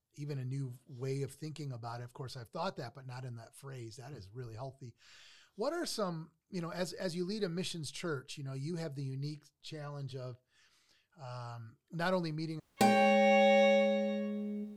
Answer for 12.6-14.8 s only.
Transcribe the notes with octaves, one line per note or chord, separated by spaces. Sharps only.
G#3 C#5 G5 A#6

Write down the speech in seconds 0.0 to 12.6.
even a new way of thinking about it. Of course, I've thought that, but not in that phrase. That is really healthy. What are some, you know, as as you lead a missions church, you know, you have the unique challenge of um, not only meeting